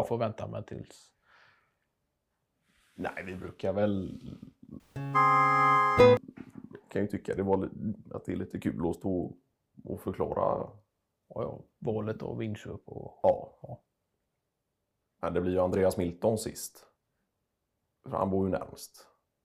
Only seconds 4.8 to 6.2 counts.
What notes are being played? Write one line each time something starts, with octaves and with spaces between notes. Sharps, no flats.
C#3
C4 G#4 C6
A2 B3 B4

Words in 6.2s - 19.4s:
kan ju tycka det var, att det är lite kul att stå och förklara. Ja, ja, valet av inköp och Ja. Ja. Men det blir ju Andreas Milton sist. För han bor ju närmst.